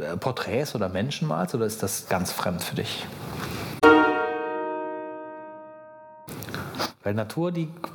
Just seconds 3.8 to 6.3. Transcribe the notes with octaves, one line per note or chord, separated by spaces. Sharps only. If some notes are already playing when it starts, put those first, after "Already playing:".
D#4 F#4 A#4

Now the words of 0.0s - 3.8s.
Porträts oder Menschen malst oder ist das ganz fremd für dich?